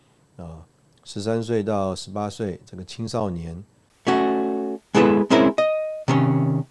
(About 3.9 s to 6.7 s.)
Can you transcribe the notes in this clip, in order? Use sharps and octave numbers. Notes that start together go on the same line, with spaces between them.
A3 C#4 F#4
G#3 B3 E4 A4 B4
G#3 C4 C#4 E4 A#4 E5
D#5
C3 D#3 C#4